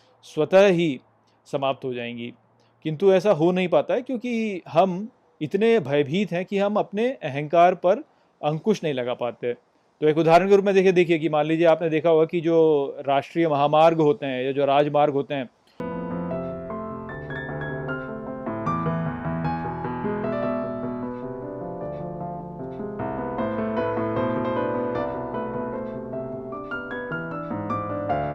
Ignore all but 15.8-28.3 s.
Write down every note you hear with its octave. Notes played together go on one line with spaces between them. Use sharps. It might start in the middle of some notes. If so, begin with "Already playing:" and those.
Already playing: F2 A2 B3
F2
F2
C3 E5
C3
A3 C6
C3
D2 A6
C3 G#6
A6
D2
G#6
C3
C4 F6
A3
C4
A2
E2 D6
E3
E2
E2
E2 G#5
B2
B2
G#3
B2 E5
D5
B2 E5
B2
B2
B3
C3
D4
F3
D2 D5
F3
F3
F3
C3
G#3
C2
B3
A2 C5
A3
A2 B4
A2
B2 C5
B2
C5
D4 B4
B3
C2 D5
B2
A3 B4
B2 B4
A3 C5
C3
C3 E5
C3
D4 D6
B3 F6
B3 G#6
E3 F6
D4 E6
G#2
G#2 D6
D4
D2 F5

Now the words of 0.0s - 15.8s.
स्वतः ही समाप्त हो जाएँगी। किंतु ऐसा हो नहीं पाता है, क्योंकि हम इतने भयभीत हैं कि हम अपने अहंकार पर अंकुश नहीं लगा पाते। तो एक उदाहरण के रूप में देखिए देखिए कि मान लीजिए आपने देखा होगा कि जो राष्ट्रीय महामार्ग होते हैं या जो राजमार्ग होते हैं,